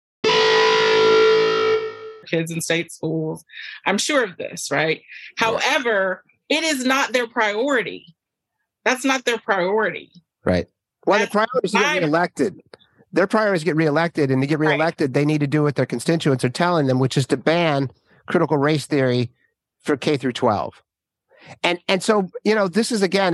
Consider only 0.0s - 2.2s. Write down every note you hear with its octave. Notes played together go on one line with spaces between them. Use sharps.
A4 B4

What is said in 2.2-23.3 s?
kids in state schools. I'm sure of this, right? However, it is not their priority. That's not their priority. Right. Well, the That's priority is to get reelected. Their to get reelected, and to get Right. reelected, they need to do what their constituents are telling them, which is to ban critical race theory for K through 12. And and so, you know, this is again,